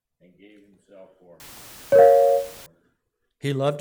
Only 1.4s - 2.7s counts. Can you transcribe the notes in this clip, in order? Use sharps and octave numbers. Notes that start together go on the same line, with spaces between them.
A#4 C#5 F5